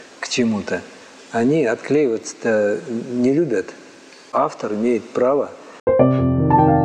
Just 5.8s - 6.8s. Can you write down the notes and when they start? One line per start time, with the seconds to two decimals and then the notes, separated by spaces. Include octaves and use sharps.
5.87 C5
5.99 C3 D5
6.18 F2
6.38 D#3
6.50 A5
6.57 D#3 G5
6.68 F5